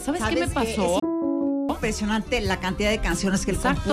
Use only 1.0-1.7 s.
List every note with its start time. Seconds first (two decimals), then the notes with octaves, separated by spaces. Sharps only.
1.02 E4
1.22 C#4
1.41 C#4